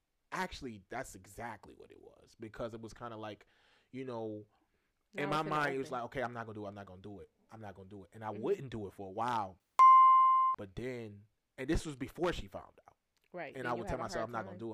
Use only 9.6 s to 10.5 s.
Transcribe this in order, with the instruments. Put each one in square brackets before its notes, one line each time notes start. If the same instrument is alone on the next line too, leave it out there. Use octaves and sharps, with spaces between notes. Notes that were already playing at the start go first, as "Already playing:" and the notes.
[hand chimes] C6